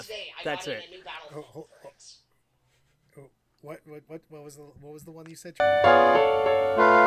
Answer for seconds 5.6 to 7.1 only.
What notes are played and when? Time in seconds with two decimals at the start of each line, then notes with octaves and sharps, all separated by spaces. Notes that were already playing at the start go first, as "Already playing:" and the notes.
Already playing: D5 F#5
5.84 B3 F4 G#4 C#5 F5
6.15 A4 C#5
6.46 A4 C#5
6.76 A3 F4 B4 F5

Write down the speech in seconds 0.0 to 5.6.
today. I That's got it. in a new battle Oh, for oh, it. Oh. oh, what, what, what, what was the, what was the one you said?